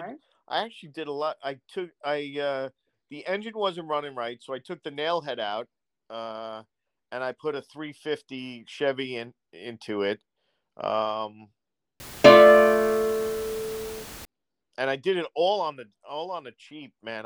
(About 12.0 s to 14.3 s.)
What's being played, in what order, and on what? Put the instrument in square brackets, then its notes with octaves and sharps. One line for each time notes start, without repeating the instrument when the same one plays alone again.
[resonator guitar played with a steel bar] A3 F4 D5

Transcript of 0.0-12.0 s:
Right? I actually did a lot. I took I uh, the engine wasn't running right, so I took the nail head out, uh, and I put a 350 Chevy in into it. Um,